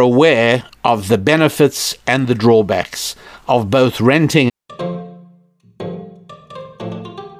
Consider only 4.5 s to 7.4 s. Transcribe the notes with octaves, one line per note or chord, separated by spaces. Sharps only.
D5
F2 D3 F3 C5
G2 D3 F3
D5
D5
C5
A2 F3 D4
D4
F4
G4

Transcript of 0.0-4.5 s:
aware of the benefits and the drawbacks of both renting